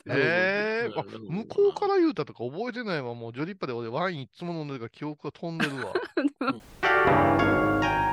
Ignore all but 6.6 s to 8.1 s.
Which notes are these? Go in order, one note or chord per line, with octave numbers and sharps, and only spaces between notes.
F#4 G4 A4 D5 F5 F#5
G2 C#3 E3 A#3
G#1 C#5 F5
G5 G#5 A#5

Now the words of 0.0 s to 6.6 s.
ええうんあ向こうから言うたとか覚えてないわ。もうジョリッパで俺ワインいつも飲んでるから記憶が飛んでるわ。